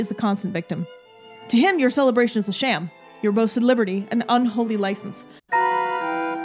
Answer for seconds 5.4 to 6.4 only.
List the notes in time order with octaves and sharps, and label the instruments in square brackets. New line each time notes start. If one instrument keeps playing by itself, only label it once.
[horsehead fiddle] F#4 B5 [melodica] B4 F5 [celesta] A#5 A#6
[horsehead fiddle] E4 G5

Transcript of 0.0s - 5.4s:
is the constant victim. To him, your celebration is a sham, your boasted liberty an unholy license,